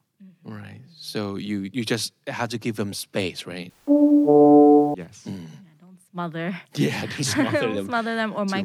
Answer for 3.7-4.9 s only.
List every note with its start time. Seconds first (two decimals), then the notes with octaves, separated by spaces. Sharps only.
3.88 D4
4.26 D3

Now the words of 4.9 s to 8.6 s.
Yes. Don't smother. yeah don't smother them smother them or too much.